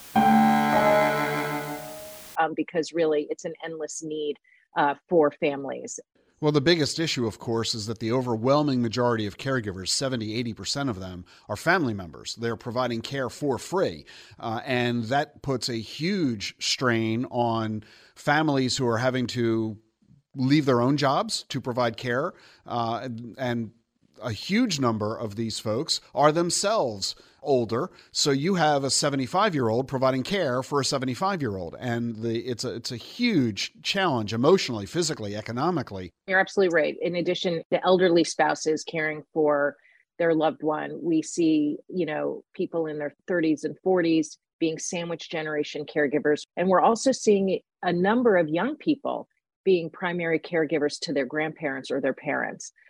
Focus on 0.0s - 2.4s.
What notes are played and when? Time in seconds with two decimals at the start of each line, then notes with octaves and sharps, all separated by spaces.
0.16 D3 A3 G5
0.73 D#5 G#5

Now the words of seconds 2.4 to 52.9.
um, because really it's an endless need uh, for families. Well, the biggest issue, of course, is that the overwhelming majority of caregivers, 70, 80% of them, are family members. They're providing care for free. Uh, and that puts a huge strain on families who are having to leave their own jobs to provide care. Uh, and a huge number of these folks are themselves older. So you have a 75 year old providing care for a 75 year old, and the it's a it's a huge challenge emotionally, physically, economically. You're absolutely right. In addition, the elderly spouses caring for their loved one, we see you know people in their 30s and 40s being sandwich generation caregivers, and we're also seeing a number of young people being primary caregivers to their grandparents or their parents.